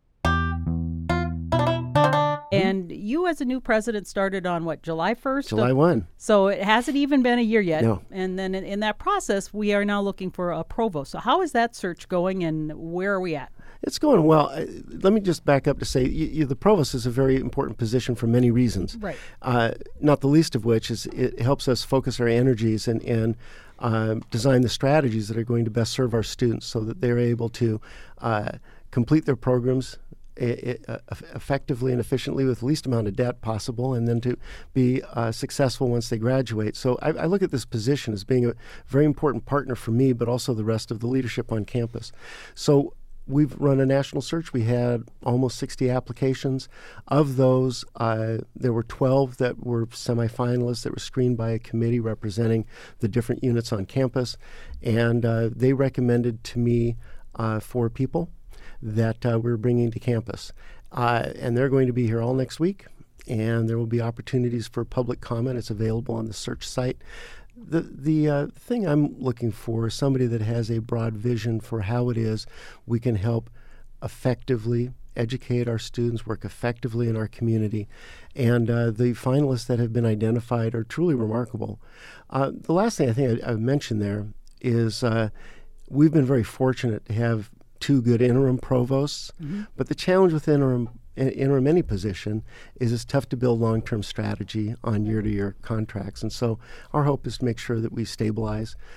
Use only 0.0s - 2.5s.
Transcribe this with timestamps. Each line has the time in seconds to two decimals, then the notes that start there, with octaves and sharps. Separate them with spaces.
0.25 E2 G4
0.67 E2
1.09 E2 F4
1.52 B2 E4
1.59 D4
1.67 E4
1.95 D3 D4
2.04 C4
2.13 D4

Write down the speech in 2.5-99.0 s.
and you as a new president started on what, July 1st? July one. So it hasn't even been a year yet. No. And then in, in that process, we are now looking for a provost. So how is that search going, and where are we at? It's going well. Uh, let me just back up to say y y the provost is a very important position for many reasons. Right. Uh, not the least of which is it helps us focus our energies and, and uh, design the strategies that are going to best serve our students so that they're able to uh, complete their programs e- e- uh, effectively and efficiently with the least amount of debt possible, and then to be uh, successful once they graduate. So I, I look at this position as being a very important partner for me, but also the rest of the leadership on campus. So we've run a national search. We had almost 60 applications. Of those, uh, there were 12 that were semifinalists that were screened by a committee representing the different units on campus. And uh, they recommended to me uh, four people that uh, we're bringing to campus. Uh, and they're going to be here all next week. And there will be opportunities for public comment. It's available on the search site the the uh, thing I'm looking for is somebody that has a broad vision for how it is we can help effectively educate our students, work effectively in our community, and uh, the finalists that have been identified are truly remarkable. Uh, the last thing I think I, I mentioned there is uh, we've been very fortunate to have two good interim provosts, mm-hmm. but the challenge with interim interim any position is it's tough to build long-term strategy on year-to-year contracts. And so our hope is to make sure that we stabilize